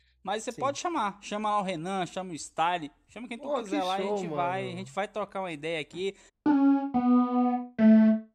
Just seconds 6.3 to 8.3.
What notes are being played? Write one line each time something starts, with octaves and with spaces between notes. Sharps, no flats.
D4
C#4
B3
A3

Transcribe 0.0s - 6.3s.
Mas você Sim. pode chamar. Chama lá o Renan, chama o Style, chama quem tu Pô, quiser que lá. Show, a gente mano. vai, a gente vai trocar uma ideia aqui.